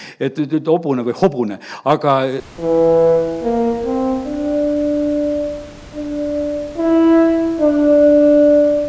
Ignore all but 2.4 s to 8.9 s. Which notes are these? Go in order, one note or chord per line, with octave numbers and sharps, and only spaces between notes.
E3
A#3
C4
D4
D4
E4
D4